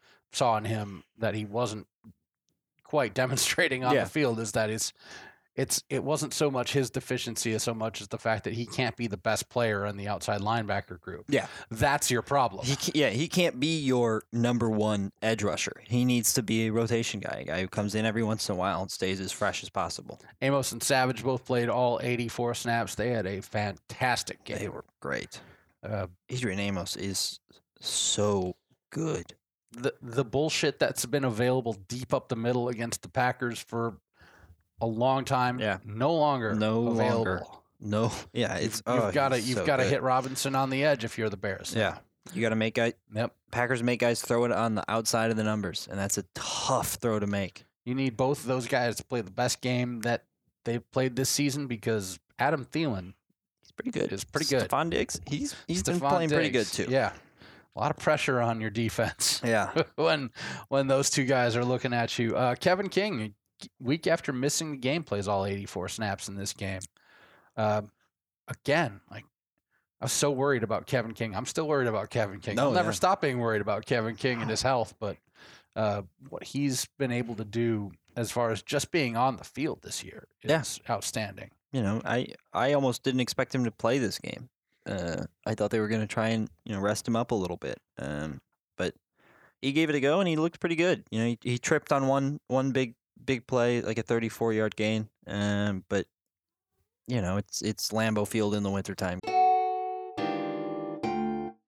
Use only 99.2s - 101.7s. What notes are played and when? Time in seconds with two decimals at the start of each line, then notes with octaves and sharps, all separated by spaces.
99.23 F#4 A4
100.17 D#3 E3 G#3 D4 F4 G4
101.03 D2 A3 F4 G5